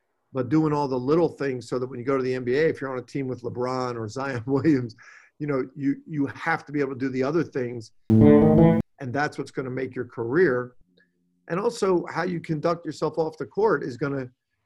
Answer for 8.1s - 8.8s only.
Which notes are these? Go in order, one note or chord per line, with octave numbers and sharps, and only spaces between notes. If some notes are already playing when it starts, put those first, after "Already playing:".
Already playing: A2
D3
D#3
E3